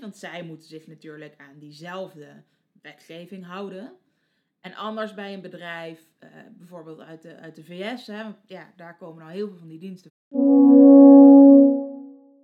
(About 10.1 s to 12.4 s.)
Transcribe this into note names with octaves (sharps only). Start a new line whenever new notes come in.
B3 C#4